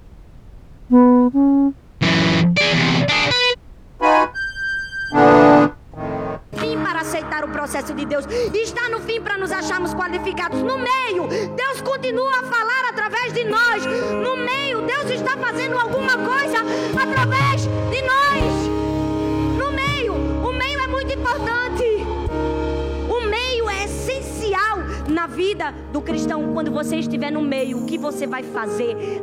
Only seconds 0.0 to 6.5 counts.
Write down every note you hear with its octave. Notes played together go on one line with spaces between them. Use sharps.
B3
C#4
F#2 E3
G#4 D5
E2 C3
D4 G#4
B4
D#4 F4 F#4 B4 G#5 B5
G6
A#2 D3 E3 B3 D4
F2 A2 D#3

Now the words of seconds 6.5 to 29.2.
fim para aceitar o processo de Deus, está no fim para nos acharmos qualificados. No meio, Deus continua a falar através de nós. No meio, Deus está fazendo alguma coisa através de nós. No meio, o meio é muito importante na vida do cristão, quando você estiver no meio, o que você vai fazer?